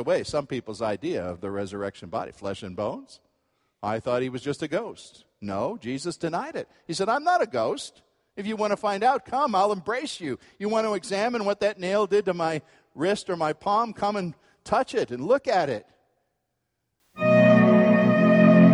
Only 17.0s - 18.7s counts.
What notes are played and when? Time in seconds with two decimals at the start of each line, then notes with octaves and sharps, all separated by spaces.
17.19 B2 F#3 A3 D#5
17.69 D#5
18.18 C3 F3 A3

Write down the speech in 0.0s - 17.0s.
away some people's idea of the resurrection body. Flesh and bones? I thought he was just a ghost. No, Jesus denied it. He said, I'm not a ghost. If you want to find out, come, I'll embrace you. You want to examine what that nail did to my wrist or my palm, come and touch it and look at it.